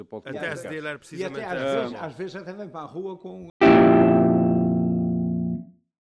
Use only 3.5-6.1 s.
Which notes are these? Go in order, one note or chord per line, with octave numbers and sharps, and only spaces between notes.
F2 A#2 C#4 E4 G4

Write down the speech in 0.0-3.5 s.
pode Até se dele era precisamente... E até, às, vezes, às vezes até vem para a rua com,